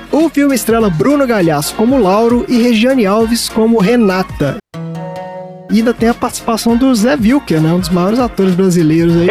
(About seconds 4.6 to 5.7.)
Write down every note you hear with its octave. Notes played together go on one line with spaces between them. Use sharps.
E3
F#3
F#3